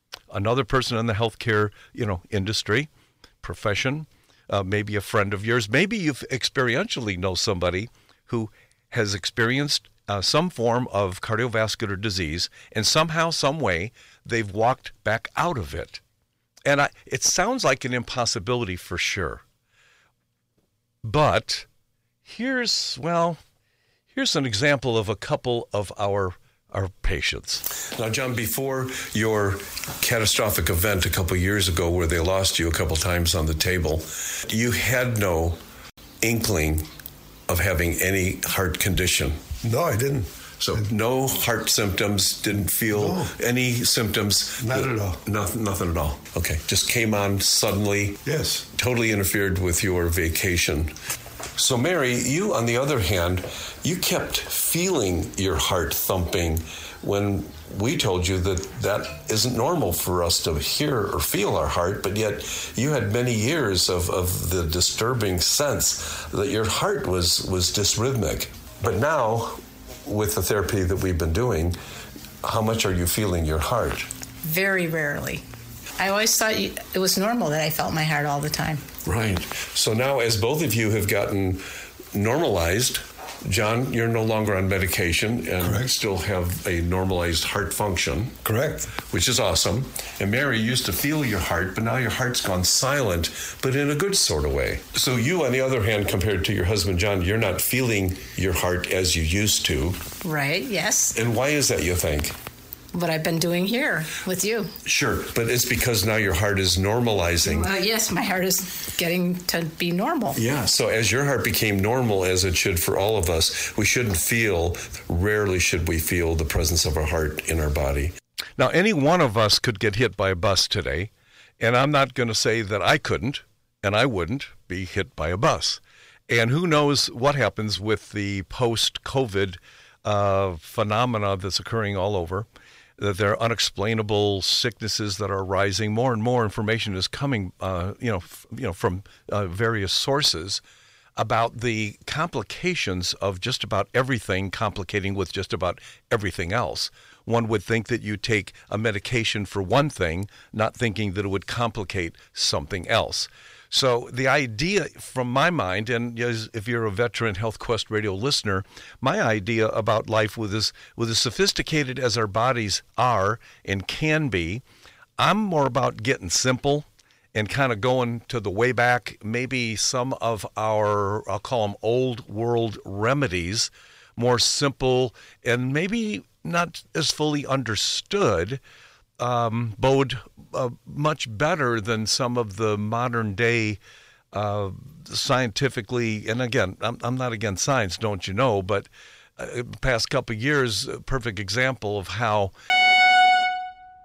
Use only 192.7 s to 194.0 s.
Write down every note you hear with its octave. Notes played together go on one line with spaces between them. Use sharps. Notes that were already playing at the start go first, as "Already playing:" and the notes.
Already playing: F#5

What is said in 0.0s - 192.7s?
another person in the healthcare you know industry, profession, uh, maybe a friend of yours, maybe you've experientially know somebody who has experienced uh, some form of cardiovascular disease, and somehow, some way, they've walked back out of it. And I, it sounds like an impossibility for sure. But here's, well, here's an example of a couple of our our patients. Now, John, before your catastrophic event a couple years ago where they lost you a couple times on the table, you had no inkling of having any heart condition. No, I didn't. So no heart symptoms, didn't feel No. any symptoms. Not at all. Nothing, nothing at all. Okay, just came on suddenly. Yes. Totally interfered with your vacation. So, Mary, you, on the other hand, you kept feeling your heart thumping when we told you that that isn't normal for us to hear or feel our heart, but yet you had many years of, of the disturbing sense that your heart was, was dysrhythmic. But now, with the therapy that we've been doing, how much are you feeling your heart? Very rarely. I always thought it was normal that I felt my heart all the time. Right. So now, as both of you have gotten normalized, John, you're no longer on medication and Correct. still have a normalized heart function, Correct. which is awesome. And Mary used to feel your heart, but now your heart's gone silent, but in a good sort of way. So you, on the other hand, compared to your husband John, you're not feeling your heart as you used to. Right, yes. And why is that, you think? What I've been doing here with you. Sure, but it's because now your heart is normalizing. Uh, yes, my heart is getting to be normal. Yeah, so as your heart became normal, as it should for all of us, we shouldn't feel, rarely should we feel the presence of our heart in our body. Now, any one of us could get hit by a bus today, and I'm not going to say that I couldn't and I wouldn't be hit by a bus. And who knows what happens with the post COVID uh, phenomena that's occurring all over. That there are unexplainable sicknesses that are rising. More and more information is coming, uh, you know, f- you know, from uh, various sources about the complications of just about everything complicating with just about everything else. One would think that you take a medication for one thing, not thinking that it would complicate something else. So the idea, from my mind, and if you're a veteran Health Quest Radio listener, my idea about life with as with as sophisticated as our bodies are and can be, I'm more about getting simple and kind of going to the way back, maybe some of our, I'll call them old world remedies, more simple and maybe not as fully understood, um, bode uh, much better than some of the modern day uh, scientifically. And again, I'm, I'm not against science, don't you know, but uh, past couple years, perfect example of how